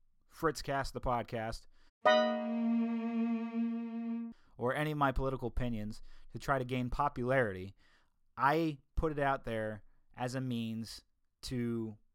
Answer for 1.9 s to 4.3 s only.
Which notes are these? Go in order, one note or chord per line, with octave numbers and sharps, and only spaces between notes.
A#3 D#5 F#5 B5